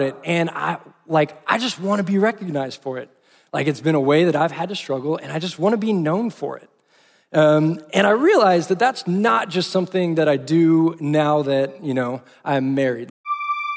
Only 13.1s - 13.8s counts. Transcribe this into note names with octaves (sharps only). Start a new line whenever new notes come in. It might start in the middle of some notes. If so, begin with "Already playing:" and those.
D6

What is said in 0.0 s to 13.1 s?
it. And I, like, I just want to be recognized for it. Like, it's been a way that I've had to struggle, and I just want to be known for it. Um, and I realize that that's not just something that I do now that, you know, I'm married.